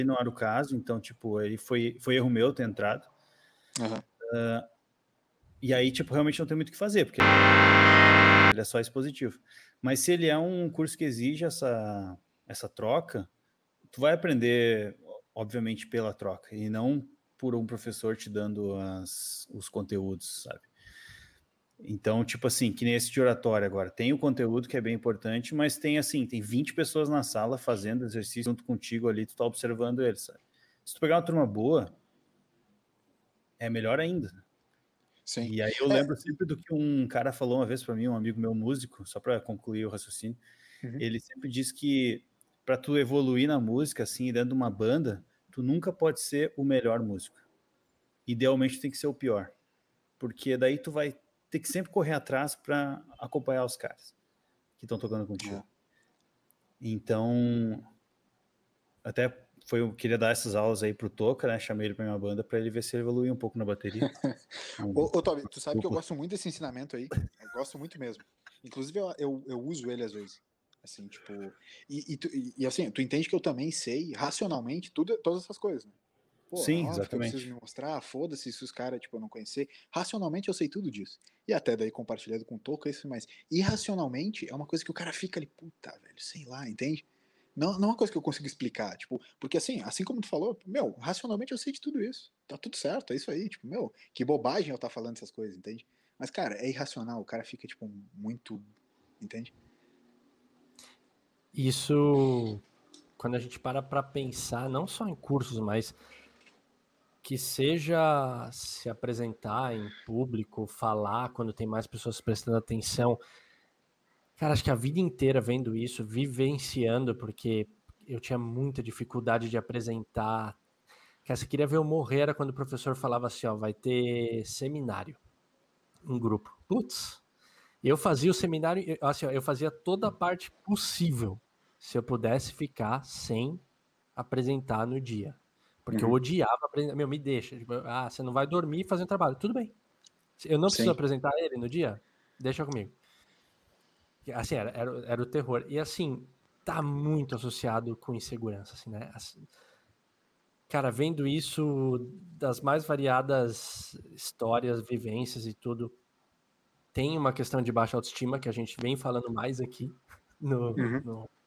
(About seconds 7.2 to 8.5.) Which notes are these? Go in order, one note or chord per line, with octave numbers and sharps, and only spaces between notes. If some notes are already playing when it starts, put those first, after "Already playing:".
Already playing: G2 D#3 A3 C4
D#5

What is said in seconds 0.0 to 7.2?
não era o caso, então, tipo, ele foi, foi erro meu ter entrado. Uhum. Uh, e aí, tipo, realmente não tem muito o que fazer, porque